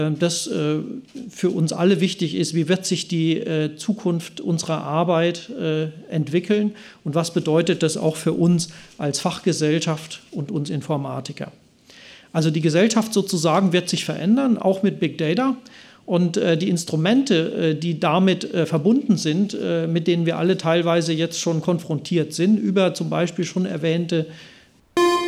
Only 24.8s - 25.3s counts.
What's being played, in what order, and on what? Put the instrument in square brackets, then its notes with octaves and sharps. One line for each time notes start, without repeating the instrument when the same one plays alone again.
[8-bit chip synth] F4